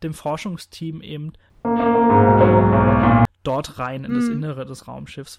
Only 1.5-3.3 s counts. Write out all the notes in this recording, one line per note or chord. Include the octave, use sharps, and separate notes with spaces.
A#3
A#3
A#3
G#2
B1
F#3
B1
B1
B1
A#2